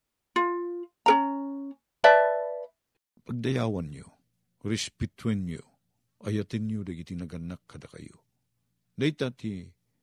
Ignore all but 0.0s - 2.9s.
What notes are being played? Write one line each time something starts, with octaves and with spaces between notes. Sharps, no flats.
F4
C#4 A#4 A#5
B4 D5 E5 A5